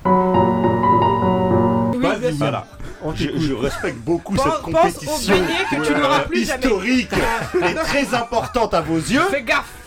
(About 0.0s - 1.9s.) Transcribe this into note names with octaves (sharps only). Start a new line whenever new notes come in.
F#3 B5
A#2 A#5
A#2 A#5
B5
A#2
A#5
F#3
A#2